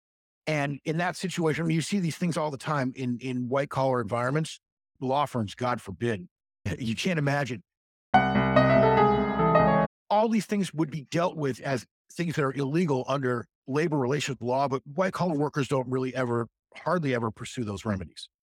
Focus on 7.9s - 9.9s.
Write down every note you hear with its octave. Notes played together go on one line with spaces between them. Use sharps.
C2 F#5
C2
C3 D#5
E5
C2
A4
C#2 G#4
C3
E3 A4
C#2 D#5
C#5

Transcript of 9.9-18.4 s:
All these things would be dealt with as things that are illegal under labor relations law, but white collar workers don't really ever, hardly ever pursue those remedies.